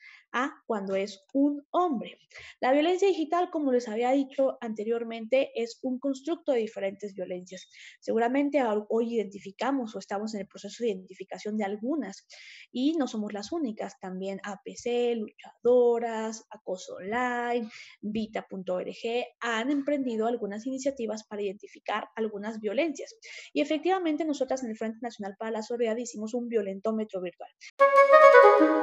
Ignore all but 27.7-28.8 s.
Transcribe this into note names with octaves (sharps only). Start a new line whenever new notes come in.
C#5
C#5
D#5
C#5
B4
G#4
D#4